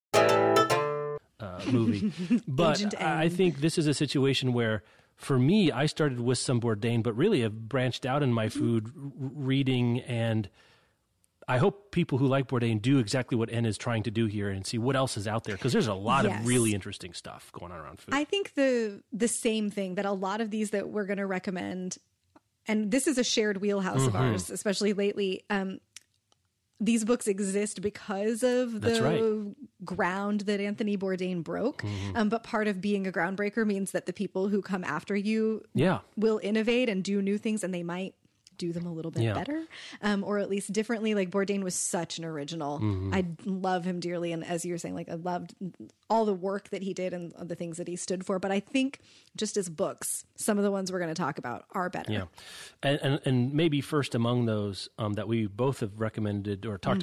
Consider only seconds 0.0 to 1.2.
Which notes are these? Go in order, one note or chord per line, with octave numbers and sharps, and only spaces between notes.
A2 E3 G3 G#4
A4
A4
D3 F3 F4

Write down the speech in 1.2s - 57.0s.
uh, movie. but I, I think this is a situation where. For me, I started with some Bourdain, but really have branched out in my food r- reading and I hope people who like Bourdain do exactly what N is trying to do here and see what else is out there because there's a lot Yes. of really interesting stuff going on around food. I think the the same thing that a lot of these that we're going to recommend, and this is a shared wheelhouse of Mm-hmm. ours, especially lately. Um, these books exist because of the right. Mm-hmm. ground that Anthony Bourdain broke. Um, but part of being a groundbreaker means that the people who come after you yeah. will innovate and do new things, and they might do them a little bit Yeah. better, um, or at least differently. Like Bourdain was such an original. Mm-hmm. I love him dearly, and as you were saying, like I loved all the work that he did and the things that he stood for. But I think just as books, some of the ones we're going to talk about are better. Yeah, and, and and maybe first among those um, that we both have recommended or talked